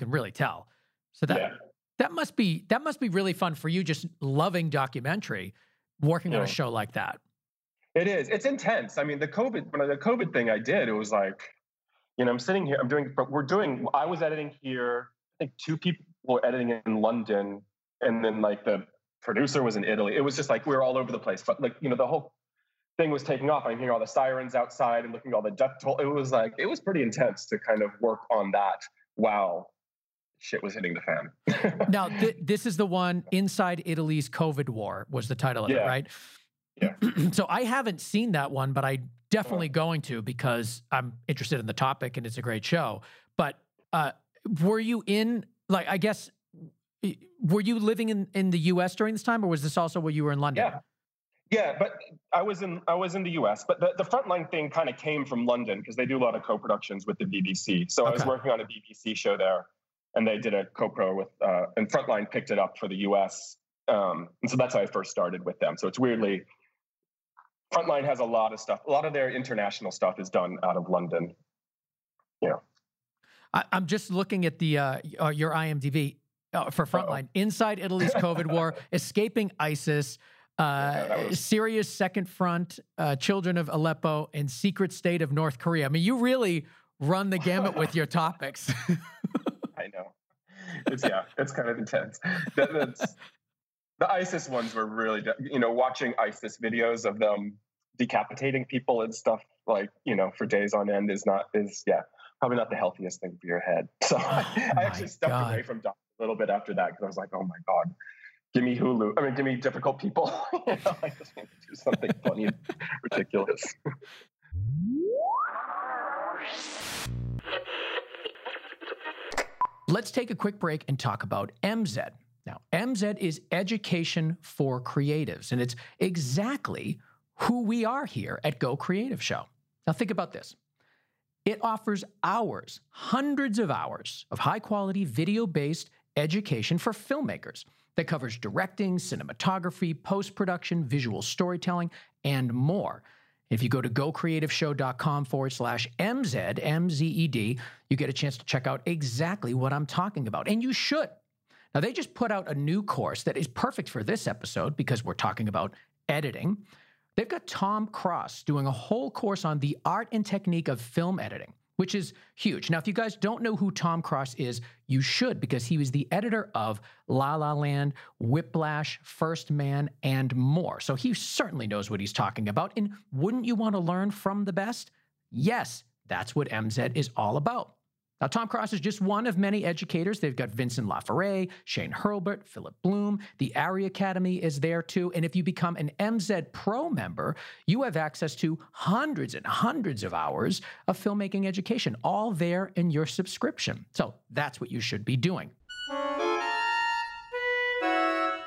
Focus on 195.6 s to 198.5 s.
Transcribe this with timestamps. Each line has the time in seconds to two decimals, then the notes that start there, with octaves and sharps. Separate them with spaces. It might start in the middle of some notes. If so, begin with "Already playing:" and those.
195.70 F#6
195.89 C#4 D4
196.19 F4 A4 G#5 D6
196.40 A5 A#5 F6
197.33 B4
197.82 E4 F#4 C#5 F#5 E6